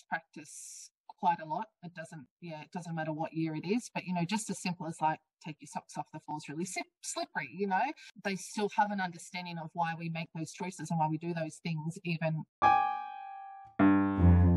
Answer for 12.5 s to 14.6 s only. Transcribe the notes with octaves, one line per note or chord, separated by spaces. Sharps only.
G5 G#5 D6
G2
F2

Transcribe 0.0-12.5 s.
practice quite a lot. It doesn't, yeah, it doesn't matter what year it is, but you know, just as simple as like take your socks off, the floor's really slippery, you know, they still have an understanding of why we make those choices and why we do those things even